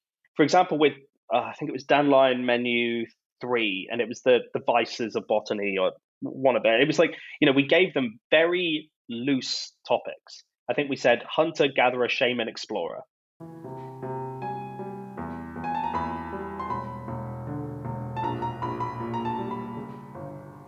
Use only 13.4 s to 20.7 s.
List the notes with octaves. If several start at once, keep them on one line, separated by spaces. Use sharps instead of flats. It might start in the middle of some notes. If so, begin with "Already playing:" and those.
Already playing: C#3 E3
C3
C3
G3 G#5
G3
E2
E2
G#5
A5
A#5
E2 B5
G3
C6
E1 B5
E1
D3
E1
A5
A#1 A#5
A#5
A#1 B5
B5
A#2
A#5
A5
G3
B5
C#3
G1